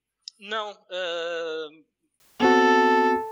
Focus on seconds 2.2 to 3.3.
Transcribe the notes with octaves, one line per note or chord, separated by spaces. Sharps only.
B3 C4 F#4 A4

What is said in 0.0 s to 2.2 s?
Não, ah,